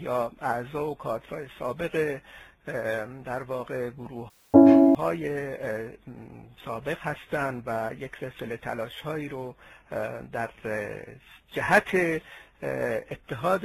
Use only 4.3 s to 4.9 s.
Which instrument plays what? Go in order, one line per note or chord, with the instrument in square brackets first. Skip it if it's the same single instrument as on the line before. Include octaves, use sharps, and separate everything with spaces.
[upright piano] C#4 E4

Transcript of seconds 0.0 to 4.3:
یا اعضا و کادرهای سابق در واقع گروه